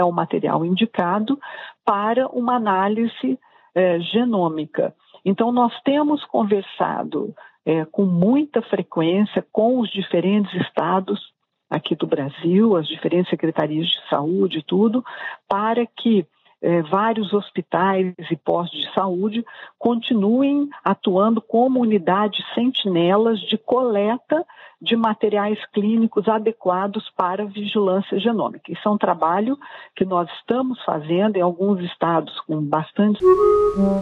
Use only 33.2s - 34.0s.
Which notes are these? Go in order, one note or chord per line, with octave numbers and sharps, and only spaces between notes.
F#4
G#4
G3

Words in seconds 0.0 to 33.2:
o material indicado para uma análise eh, genômica. Então, nós temos conversado eh, com muita frequência com os diferentes estados aqui do Brasil, as diferentes secretarias de saúde e tudo, para que é, vários hospitais e postos de saúde continuem atuando como unidades sentinelas de coleta de materiais clínicos adequados para vigilância genômica. Isso é um trabalho que nós estamos fazendo em alguns estados com bastante